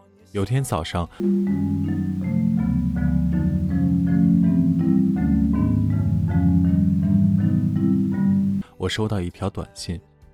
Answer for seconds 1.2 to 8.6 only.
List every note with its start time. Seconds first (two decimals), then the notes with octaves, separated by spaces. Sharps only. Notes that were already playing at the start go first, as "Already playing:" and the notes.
Already playing: G3 A#3 F4
1.47 F#2 D#3 G#3 C#4
1.84 F#3 A#3 D#4
2.21 C3 F3 A3
2.57 D2 C#3 F#3 B3
2.96 D2 D3 F3 G#3 B3
3.32 F2 D3 F#3 A#3 D#4
3.69 C3 F3 G#3 C#4
4.06 G2 D3 F3 A3 C#4
4.43 G2 E3 G#3 C4
4.79 G3 C4 E4
5.16 D2 D3 F#3 A3 C#4
5.53 G#2 D#3 G#3 B3 D4
5.90 F2 C#3 E3 G#3
6.28 F2 D3 F3 G#3 C#4
6.64 D#3 G3 A#3
7.02 G#2 E3 G3 A#3 D4
7.38 C3 D#3 F#3 B3 D#4
7.76 G3 C4 E4
8.12 G2 D3 G3 A#3